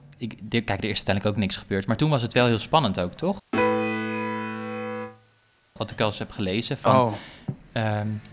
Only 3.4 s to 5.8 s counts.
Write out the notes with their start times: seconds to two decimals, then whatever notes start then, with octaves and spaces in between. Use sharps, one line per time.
3.53 A2 B4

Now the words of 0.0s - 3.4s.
Ik, kijk, er is uiteindelijk ook niks gebeurd. Maar toen was het wel heel spannend ook, toch?